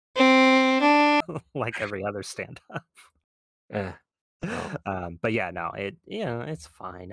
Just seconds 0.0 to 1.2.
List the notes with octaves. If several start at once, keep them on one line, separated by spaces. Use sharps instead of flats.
C4
D4